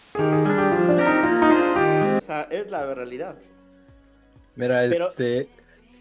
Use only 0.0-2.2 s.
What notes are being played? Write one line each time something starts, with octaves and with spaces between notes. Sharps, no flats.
G#4
D#3 G4
G#4
G3 D4 G#4
G4
F3 F4
D4
C4 G4 A#4
D#4
A#3 F4
D#4
D4 F4 G#4 C5
D#3 G4
G#3 C4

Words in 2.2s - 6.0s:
sea, es la realidad. Mira, este.